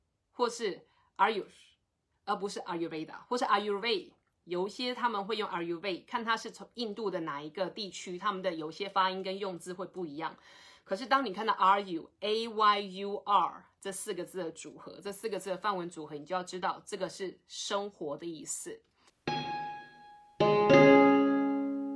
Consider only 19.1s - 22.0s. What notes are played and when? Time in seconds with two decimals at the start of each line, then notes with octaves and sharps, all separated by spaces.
19.28 G#5
20.40 G#3
20.70 C#4 G#4